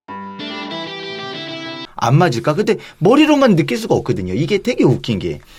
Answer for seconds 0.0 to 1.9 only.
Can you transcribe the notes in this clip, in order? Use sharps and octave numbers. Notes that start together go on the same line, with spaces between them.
G2
A3 D4
G3
G3
E3 E4
G4
G4
A2
C3 G4
D3 E4
C3 E4
C3